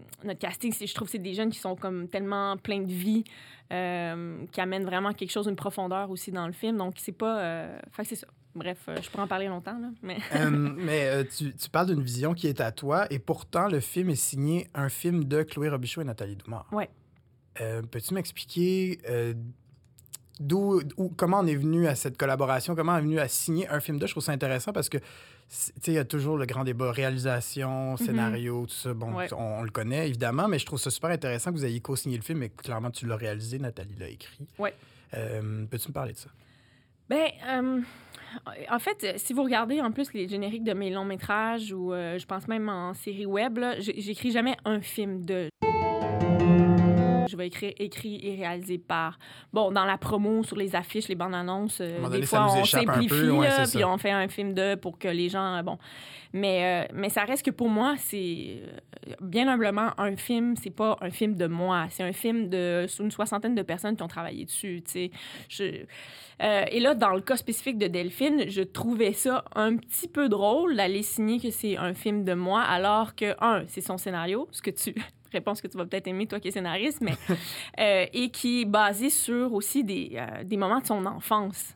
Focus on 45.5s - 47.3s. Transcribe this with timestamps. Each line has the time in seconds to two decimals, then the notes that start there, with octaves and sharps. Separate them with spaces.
45.62 A4
45.81 E4
46.01 G#2
46.20 F3
46.39 F3
46.58 G#2
46.78 F3
46.97 B3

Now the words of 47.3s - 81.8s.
Je vais écrire écrit et réalisé par. Bon, dans la promo, sur les affiches, les bandes annonces, euh, des donné, fois on simplifie ouais, là, puis on fait un film de pour que les gens. bon, mais euh, mais ça reste que pour moi, c'est bien humblement un film. C'est pas un film de moi. C'est un film de une soixantaine de personnes qui ont travaillé dessus. Tu sais, et là, dans le cas spécifique de Delphine, je trouvais ça un petit peu drôle d'aller signer que c'est un film de moi, alors que, un, c'est son scénario, ce que tu... Réponse que tu vas peut-être aimer, toi qui es scénariste, mais... euh, et qui est basé sur aussi des, euh, des moments de son enfance.